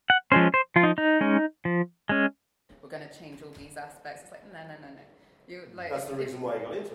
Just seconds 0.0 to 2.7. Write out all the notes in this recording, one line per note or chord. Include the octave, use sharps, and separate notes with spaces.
F#5
F3 G#3 C#4 C5
C5
F3 F4
D#4
D#4
G#3 C#4
F3
G#3 C#4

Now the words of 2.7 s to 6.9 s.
we're going to change all these aspects, it's like, no, no, no, no. You, like, That's the reason why you got into